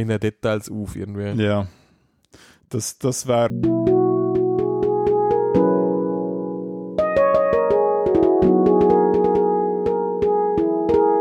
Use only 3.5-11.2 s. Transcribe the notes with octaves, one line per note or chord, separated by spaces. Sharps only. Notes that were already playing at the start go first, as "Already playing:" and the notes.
Already playing: B2 F#3 A#3
E4
F#4
F#4
G#4
G#4
G#4
A#4
F#3 C#4 E4 B4
D#5
C#5
D#5
A#4
G#4
F#4
E4
F#4
F#3 B3 D#4 F#4
G#4
G#4
A#4
G#4
A#4
G#4
A#4
G#4
E4
A#4
G#4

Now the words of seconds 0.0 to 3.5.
in den Details auf irgendwie. Ja. Das, das wäre,